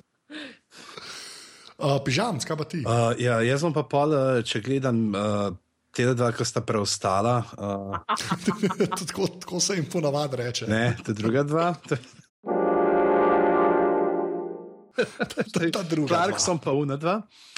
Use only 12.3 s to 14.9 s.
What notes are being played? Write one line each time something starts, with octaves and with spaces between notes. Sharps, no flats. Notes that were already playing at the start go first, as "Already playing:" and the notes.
F3 F#3 G#3 A#3 D4 G4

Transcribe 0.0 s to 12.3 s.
uh, pižam, skaj pa ti? Uh, ja, jaz sem pa pol, če gledam. Uh, Te dva, ki sta preostala. Uh... tako, tako se jim ponavadi reče. Ne, te druga dva.